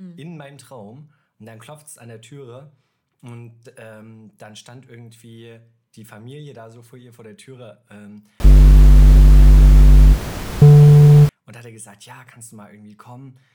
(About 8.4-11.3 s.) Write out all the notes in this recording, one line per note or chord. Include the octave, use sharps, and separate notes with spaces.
G1
D3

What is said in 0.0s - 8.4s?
in meinem Traum. Und dann klopft es an der Türe und ähm, dann stand irgendwie die Familie da so vor ihr vor der Türe ähm,